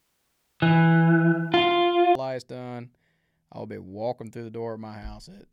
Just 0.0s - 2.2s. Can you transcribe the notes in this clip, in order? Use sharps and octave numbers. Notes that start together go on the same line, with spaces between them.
E3
F4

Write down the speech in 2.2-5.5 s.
lights done, I would be walking through the door of my house at